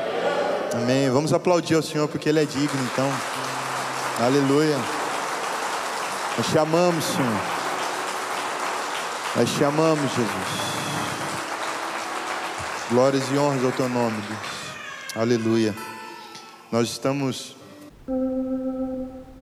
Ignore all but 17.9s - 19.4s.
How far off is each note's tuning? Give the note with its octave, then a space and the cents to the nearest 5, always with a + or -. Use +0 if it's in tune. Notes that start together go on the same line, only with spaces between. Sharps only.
C4 -10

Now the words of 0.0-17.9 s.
Amém. Vamos aplaudir ao Senhor porque Ele é digno, então. Aleluia. Nós te amamos, Senhor. Nós te amamos, Jesus. Glórias e honras ao teu nome, Deus. Aleluia. Nós estamos